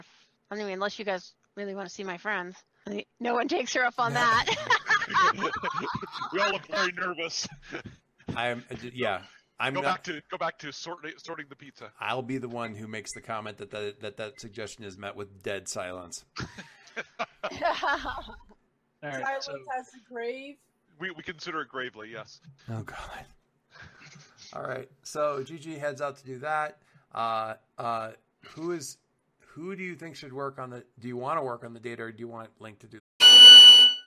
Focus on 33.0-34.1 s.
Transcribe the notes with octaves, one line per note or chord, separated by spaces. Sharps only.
F#6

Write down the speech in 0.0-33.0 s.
if- Anyway, unless you guys really want to see my friends. I mean, No one takes her up on that. we all look very nervous. I am. Uh, yeah, I'm go not. back to go back to sorting sorting the pizza. I'll be the one who makes the comment that that that, that suggestion is met with dead silence. All right, Silence so has the grave. We we consider it gravely, yes. Oh God. All right. So Gigi heads out to do that. Uh, uh, who is who do you think should work on the? Do you want to work on the data, or do you want Link to do